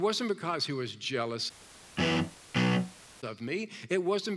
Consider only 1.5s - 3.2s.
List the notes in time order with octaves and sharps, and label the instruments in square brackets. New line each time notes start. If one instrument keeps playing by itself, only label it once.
[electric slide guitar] F#2 E3 B3 E4
B2 F#3 B3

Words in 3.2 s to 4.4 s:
of me. It wasn't